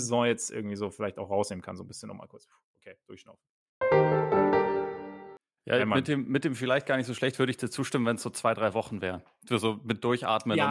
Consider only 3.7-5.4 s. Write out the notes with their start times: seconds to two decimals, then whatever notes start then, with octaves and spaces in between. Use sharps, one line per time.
3.81 C5
3.91 D#3 G4 A#4
4.12 A4
4.32 G3 D4 A4
4.53 G4 A#4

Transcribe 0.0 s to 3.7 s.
Saison jetzt irgendwie so vielleicht auch rausnehmen kann, so ein bisschen nochmal kurz. Okay, durchschnaufen.